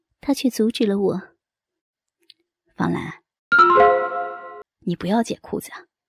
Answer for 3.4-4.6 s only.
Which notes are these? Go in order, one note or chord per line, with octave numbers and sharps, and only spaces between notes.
F6
F4 E6
C6
G#4 C5 F5